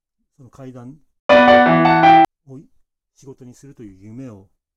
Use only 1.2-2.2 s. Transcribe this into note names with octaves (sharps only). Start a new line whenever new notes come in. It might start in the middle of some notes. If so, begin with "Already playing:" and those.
B3 B4 D5
D5 F#5
E3
F#5 A5
E4 E5 G5